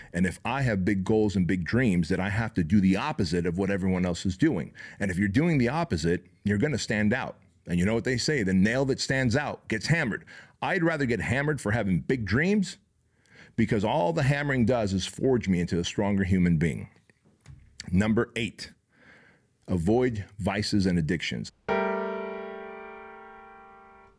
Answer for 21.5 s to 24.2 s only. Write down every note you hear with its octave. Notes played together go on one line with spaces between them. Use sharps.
G3 A3 G4 A#4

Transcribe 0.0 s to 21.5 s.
And if I have big goals and big dreams, that I have to do the opposite of what everyone else is doing. And if you're doing the opposite, you're going to stand out. And you know what they say the nail that stands out gets hammered. I'd rather get hammered for having big dreams because all the hammering does is forge me into a stronger human being. Number eight avoid vices and addictions.